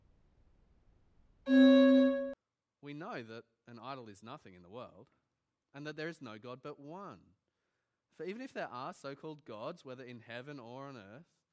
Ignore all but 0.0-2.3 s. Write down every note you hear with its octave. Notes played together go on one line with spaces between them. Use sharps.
C4 C#5